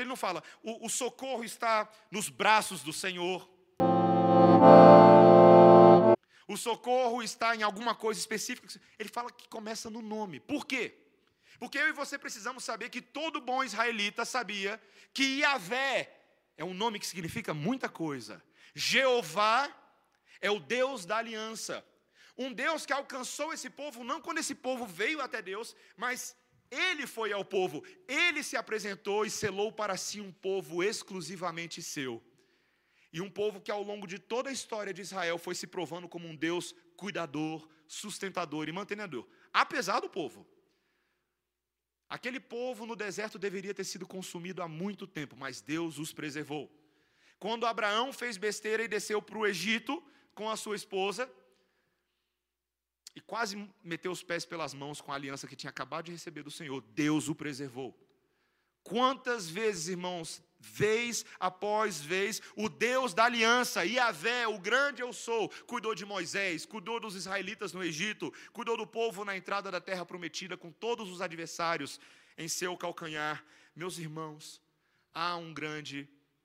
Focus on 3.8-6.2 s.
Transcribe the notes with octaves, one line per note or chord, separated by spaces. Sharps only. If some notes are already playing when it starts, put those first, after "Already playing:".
Already playing: A2 F3 C4
C4
A#2 F3 A3 C4 D4
A#2 A3